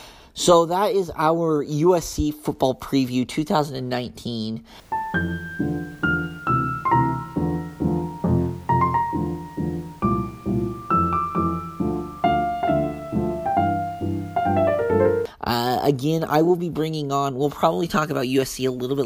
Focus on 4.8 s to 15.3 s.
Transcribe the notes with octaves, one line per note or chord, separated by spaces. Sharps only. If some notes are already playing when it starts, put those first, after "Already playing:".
A5
F2 E3 G6
E2 D3 F3
E2 D3 F3 F6
D2 C3 E3 E6
C6
D2 C3 E3 A#5
E2 D3 F3
E2 D3 F3
F2 C3 F3
F2 C3 F3 A#5
C6
A#5
E2 D3 F3
E2 D3 F3
C2 A#2 F3 D6
C2 A#2 F3
F2 E3 E6
D6
F2 E3 D6
D2 D3 F3
D2 D3 F3 F5
F5
D2 D3 F3 E5
D2 D3 F3
G5
G2 E3 F5
G2 E3
F5
G2 F3 G5
E5
D5
A#4
G2 F3 A4
C5
A#4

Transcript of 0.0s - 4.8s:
So that is our USC football preview 2019.